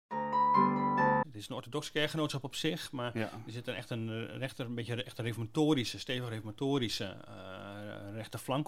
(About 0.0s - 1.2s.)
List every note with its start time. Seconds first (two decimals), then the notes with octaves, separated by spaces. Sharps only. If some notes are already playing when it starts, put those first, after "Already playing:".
0.11 D2 A#5
0.33 B5
0.54 D3 G3 B3 C6
0.76 B5
0.97 D2 A5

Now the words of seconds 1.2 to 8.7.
Het is een orthodox kerkgenootschap op zich, maar Ja. er zit er echt een rechter, een beetje echt een reformatorische, stevig reformatorische eh rechterflank,